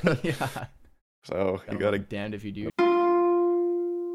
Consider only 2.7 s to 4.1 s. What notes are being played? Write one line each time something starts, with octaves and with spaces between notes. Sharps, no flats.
F4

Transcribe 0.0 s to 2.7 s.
yeah. so you gotta like, damned if you do,